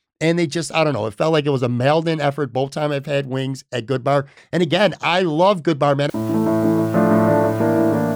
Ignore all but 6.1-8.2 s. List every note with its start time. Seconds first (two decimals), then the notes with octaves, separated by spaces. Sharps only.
6.14 A2
6.29 E3 A3
6.46 A2
6.62 E3 A3
6.78 A2
6.94 F3 A3 D4
7.11 A2
7.27 F3 A3 D4
7.44 A2
7.60 E3 A#3 D4
7.76 A2
7.92 E3 A#3 D4